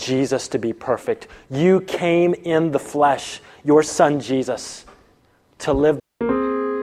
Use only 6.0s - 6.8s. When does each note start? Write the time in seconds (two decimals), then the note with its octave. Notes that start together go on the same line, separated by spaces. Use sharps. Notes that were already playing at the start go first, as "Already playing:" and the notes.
6.21 A#3
6.29 C4 G#4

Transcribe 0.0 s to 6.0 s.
Jesus to be perfect. You came in the flesh, your son Jesus, to live